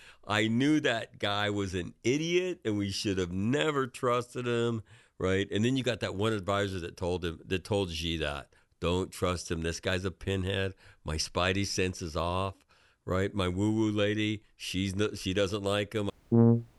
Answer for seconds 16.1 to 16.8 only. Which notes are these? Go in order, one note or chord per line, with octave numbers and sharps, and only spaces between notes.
A#2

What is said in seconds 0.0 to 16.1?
I knew that guy was an idiot and we should have never trusted him, right? And then you got that one advisor that told him that told Xi that. Don't trust him. This guy's a pinhead. My spidey sense is off, right? My woo woo lady, she's no, she doesn't like him.